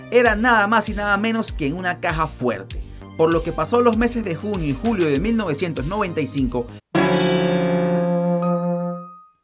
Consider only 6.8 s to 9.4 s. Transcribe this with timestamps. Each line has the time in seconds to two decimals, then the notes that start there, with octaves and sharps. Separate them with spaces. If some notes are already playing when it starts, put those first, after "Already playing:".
6.95 D2 F3 F#3 C#4 E4
8.42 D#6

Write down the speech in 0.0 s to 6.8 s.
Era nada más y nada menos que en una caja fuerte por lo que pasó los meses de junio y julio de 1995